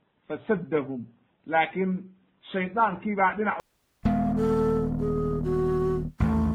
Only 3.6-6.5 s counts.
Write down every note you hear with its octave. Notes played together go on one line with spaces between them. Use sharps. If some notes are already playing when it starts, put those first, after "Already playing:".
D#1 G#3 B3 F5
A4
G#4
F#4
A1 D#2 A3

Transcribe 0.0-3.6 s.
Fasaddahum laakiin shaydaankii baa dhinac